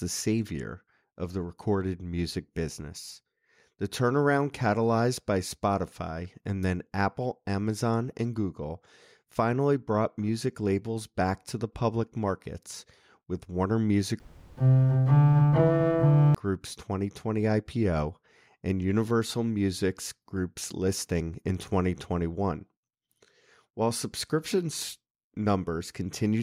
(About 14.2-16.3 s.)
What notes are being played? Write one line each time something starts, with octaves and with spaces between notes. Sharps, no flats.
C3
D3
E3
D3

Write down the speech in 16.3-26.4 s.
Group's 2020 IPO and Universal Music's Group's listing in 2021. While subscription numbers continue